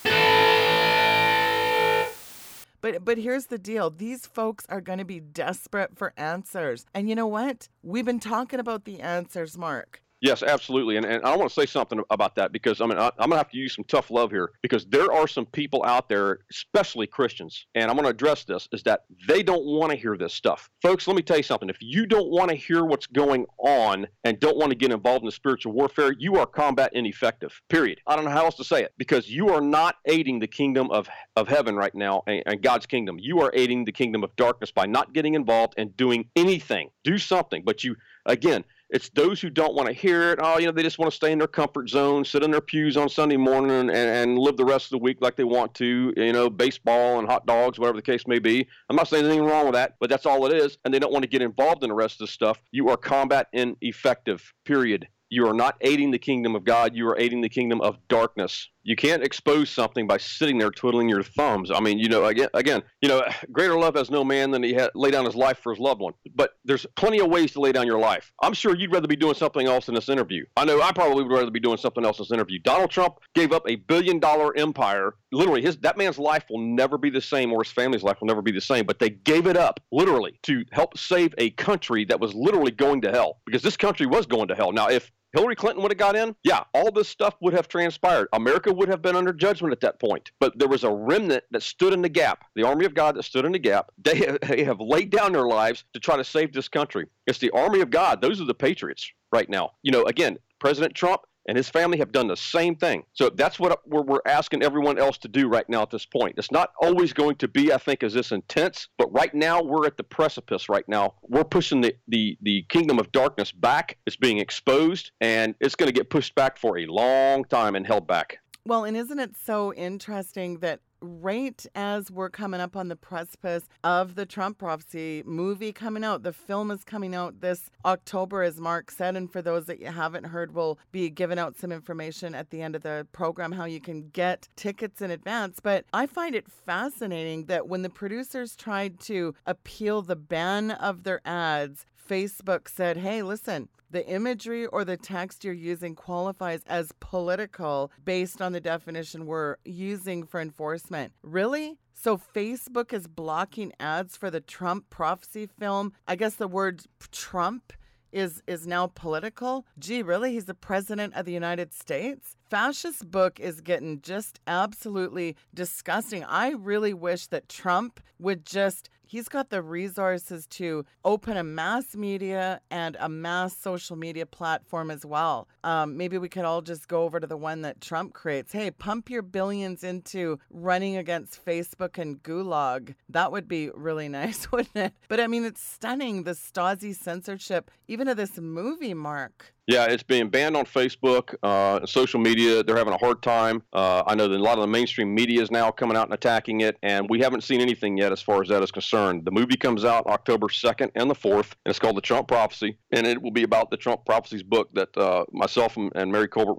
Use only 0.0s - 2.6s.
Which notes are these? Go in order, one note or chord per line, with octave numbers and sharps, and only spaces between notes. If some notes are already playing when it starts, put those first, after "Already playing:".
A4 B4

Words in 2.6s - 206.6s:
But but here's the deal. These folks are going to be desperate for answers. And you know what? We've been talking about the answers, Mark. Yes, absolutely. And, and I want to say something about that because I mean, I, am going to have to use some tough love here because there are some people out there, especially Christians, and I'm going to address this, is that they don't want to hear this stuff. Folks, let me tell you something. If you don't want to hear what's going on and don't want to get involved in the spiritual warfare, you are combat ineffective, period. I don't know how else to say it because you are not aiding the kingdom of, of heaven right now and, and God's kingdom. You are aiding the kingdom of darkness by not getting involved and doing anything. Do something. But you, again, it's those who don't want to hear it. Oh, you know, they just want to stay in their comfort zone, sit in their pews on Sunday morning, and, and live the rest of the week like they want to. You know, baseball and hot dogs, whatever the case may be. I'm not saying anything wrong with that, but that's all it is. And they don't want to get involved in the rest of the stuff. You are combat ineffective. Period. You are not aiding the kingdom of God. You are aiding the kingdom of darkness you can't expose something by sitting there twiddling your thumbs. I mean, you know, again, again, you know, greater love has no man than he had lay down his life for his loved one. But there's plenty of ways to lay down your life. I'm sure you'd rather be doing something else in this interview. I know I probably would rather be doing something else in this interview. Donald Trump gave up a billion dollar empire. Literally, his that man's life will never be the same, or his family's life will never be the same. But they gave it up literally to help save a country that was literally going to hell because this country was going to hell. Now, if Hillary Clinton would have got in, yeah, all this stuff would have transpired. America would have been under judgment at that point. But there was a remnant that stood in the gap, the army of God that stood in the gap. They, they have laid down their lives to try to save this country. It's the army of God. Those are the patriots right now. You know, again, President Trump, and his family have done the same thing. So that's what we're, asking everyone else to do right now at this point. It's not always going to be, I think, as this intense, but right now we're at the precipice. Right now we're pushing the the the kingdom of darkness back. It's being exposed, and it's going to get pushed back for a long time and held back. Well, and isn't it so interesting that right as we're coming up on the precipice of the Trump prophecy movie coming out. The film is coming out this October, as Mark said. And for those that you haven't heard, we'll be giving out some information at the end of the program how you can get tickets in advance. But I find it fascinating that when the producers tried to appeal the ban of their ads, Facebook said, hey, listen, the imagery or the text you're using qualifies as political based on the definition we're using for enforcement. Really? So Facebook is blocking ads for the Trump prophecy film. I guess the word Trump is is now political. Gee, really? He's the president of the United States? Fascist book is getting just absolutely disgusting. I really wish that Trump would just he's got the resources to open a mass media and a mass social media platform as well. Um, maybe we could all just go over to the one that Trump creates. Hey, pump your billions into running against Facebook and Gulag. That would be really nice, wouldn't it? But I mean, it's stunning the Stasi censorship, even of this movie, Mark. Yeah, it's being banned on Facebook, uh, social media. They're having a hard time. Uh, I know that a lot of the mainstream media is now coming out and attacking it, and we haven't seen anything yet as far as that is concerned. The movie comes out October 2nd and the 4th, and it's called The Trump Prophecy, and it will be about the Trump Prophecies book that uh, myself and, Mary Colbert